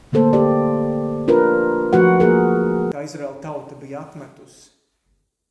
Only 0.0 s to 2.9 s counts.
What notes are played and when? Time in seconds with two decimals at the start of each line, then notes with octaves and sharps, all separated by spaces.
0.12 D3 A3 A#3 A4 C5
0.33 G4 D5
1.28 D4 F4 A#4 B4
1.93 F3 A3 F#4 B4 F#5
2.20 A#3 G#4 A#4